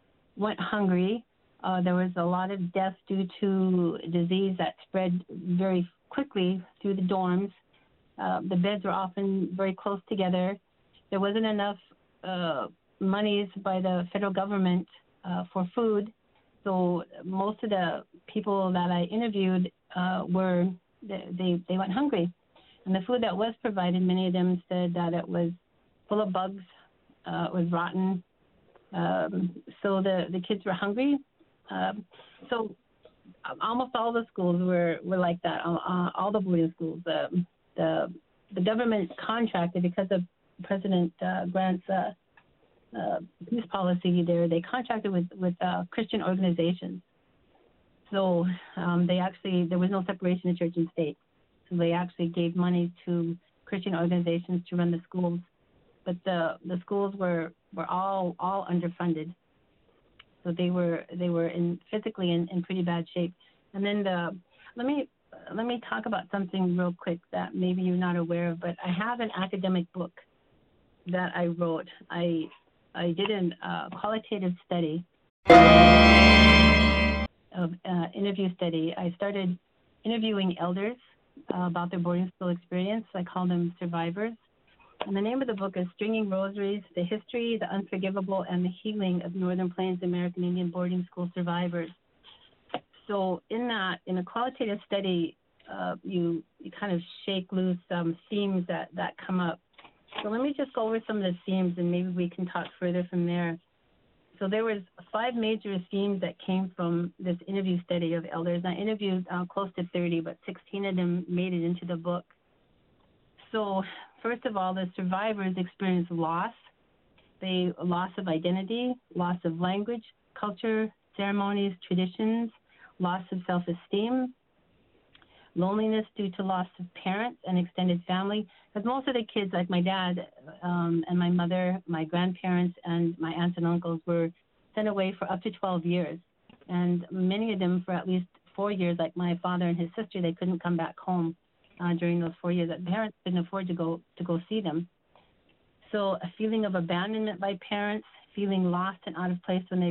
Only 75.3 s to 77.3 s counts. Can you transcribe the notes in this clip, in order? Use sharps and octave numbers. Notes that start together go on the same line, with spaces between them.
D2 E3 G3 F4 D#5 F5 C6